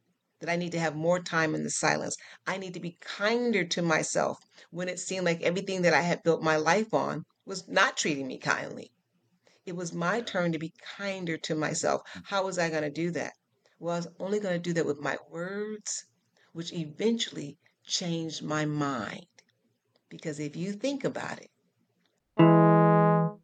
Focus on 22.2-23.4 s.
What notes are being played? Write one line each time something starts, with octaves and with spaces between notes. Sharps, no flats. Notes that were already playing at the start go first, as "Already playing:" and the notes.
E3 G#3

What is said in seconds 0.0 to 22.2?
that I need to have more time in the silence. I need to be kinder to myself when it seemed like everything that I had built my life on was not treating me kindly. It was my turn to be kinder to myself. Mm. How was I going to do that? Well, I was only going to do that with my words, which eventually changed my mind. Because if you think about it,